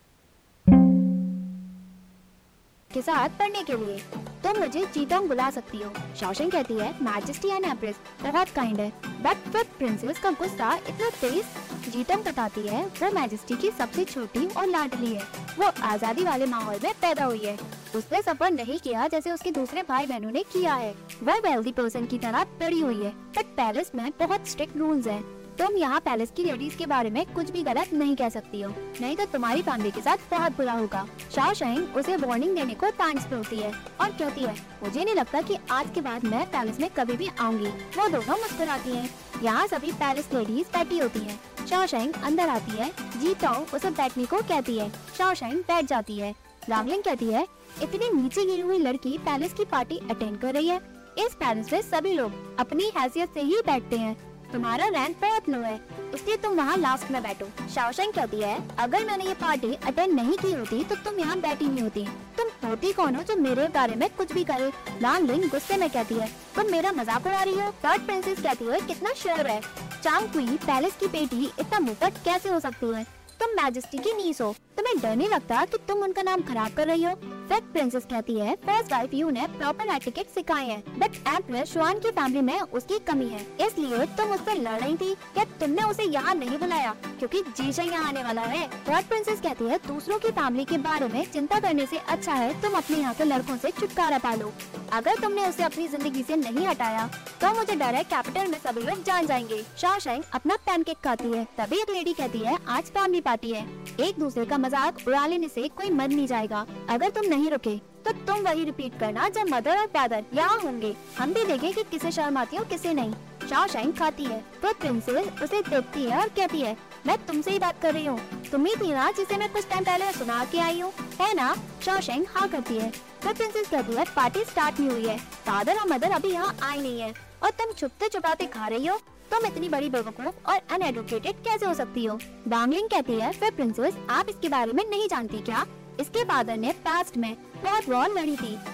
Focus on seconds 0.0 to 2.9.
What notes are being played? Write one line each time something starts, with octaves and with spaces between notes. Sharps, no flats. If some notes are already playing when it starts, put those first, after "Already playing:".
F#3 C4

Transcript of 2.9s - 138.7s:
के साथ पढ़ने के लिए। तुम तो मुझे जीतोंग बुला सकती हो, शौशन कहती है मैजेस्टी एंड एम्प्रेस बहुत काइंड है बट फिर प्रिंसेस का गुस्सा इतना तेज जीतोंग बताती है, वो मैजेस्टी की सबसे छोटी और लाडली है। वो आज़ादी वाले माहौल में पैदा हुई है। उसने सफ़र नहीं किया जैसे उसके दूसरे भाई बहनों ने किया है वह वेल्दी पर्सन की तरह पड़ी हुई है बट पैलेस में बहुत स्ट्रिक्ट रूल्स हैं। तुम यहाँ पैलेस की लेडीज़ के बारे में कुछ भी गलत नहीं कह सकती हो, नहीं तो तुम्हारी फैमिली के साथ बहुत बुरा होगा शाह शाइन उसे वार्निंग देने को थैंक्स बोलती है और कहती है, मुझे नहीं लगता कि आज के बाद मैं पैलेस में कभी भी आऊँगी वो दोनों मुस्कुराती हैं। यहाँ सभी पैलेस लेडीज़ बैठी होती हैं। शाह शाइन अंदर आती है जी ताओ उसे बैठने को कहती है शाह शाइन बैठ जाती है रामलिंग कहती है, इतनी नीचे गिरी हुई लड़की पैलेस की पार्टी अटेंड कर रही है। इस पैलेस में सभी लोग अपनी हैसियत से ही बैठते हैं। तुम्हारा रैंक बहुत लो है, इसलिए तुम वहाँ लास्ट में बैठो। शाओशंग कहती है, अगर मैंने ये पार्टी अटेंड नहीं की होती तो तुम यहाँ बैठी नहीं होती। तुम होती कौन हो जो मेरे बारे में कुछ भी करे? लांग लिंग गुस्से में कहती है, तुम मेरा मज़ाक उड़ा रही हो? थर्ड प्रिंसेस कहती है, कितना श्योर है। चांग कुई पैलेस की बेटी इतना मुफ़्त कैसे हो सकती है? तुम मैजेस्टी की नीस हो। तुम्हें डर नहीं लगता कि तुम उनका नाम खराब कर रही हो? फिर प्रिंसेस कहती है फ़र्स्ट वाइफ यू ने प्रॉपर एटिकेट सिखाए हैं। बट एम्प्रेस शुआन की फैमिली में उसकी कमी है। इसलिए तुम उससे लड़ रही थी क्या तुमने उसे यहाँ नहीं बुलाया, क्योंकि जीजा यहाँ आने वाला है। थर्ड प्रिंसेस कहती है, दूसरों की फैमिली के बारे में चिंता करने से अच्छा है, तुम अपने यहाँ के लड़कों से छुटकारा पालो। अगर तुमने उसे अपनी ज़िंदगी से नहीं हटाया तो मुझे डर है कैपिटल में सभी लोग जान जाएँगे। शाह अपना पैनकेक खाती है। तभी एक लेडी कहती है, आज फैमिली पार्टी है। एक दूसरे का मज़ाक उड़ा लेने से कोई मर नहीं जाएगा। अगर तुम नहीं रुके तो तुम वही रिपीट करना जब मदर और फादर यहाँ होंगे। हम भी देखें कि किसे शर्म आती है और किसे नहीं। शाह खाती है तो प्रिंसेस उसे देखती है और कहती है, मैं तुमसे ही बात कर रही हूँ। तुम ही थी ना जिसे मैं कुछ टाइम पहले सुना के आई हूँ? है ना? शाह हाँ करती है। तो प्रिंसेस कहती है पार्टी स्टार्ट नहीं हुई है। फादर और मदर अभी यहाँ आई नहीं है। और तुम छुपते छुपाते खा रही हो? तुम इतनी बड़ी बेवकूफ़ और अनएडुकेटेड कैसे हो सकती हो? डांगलिंग कहती है, फिर प्रिंसेस आप इसके बारे में नहीं जानती क्या? इसके फादर ने पास्ट में बहुत वॉर लड़ी थी।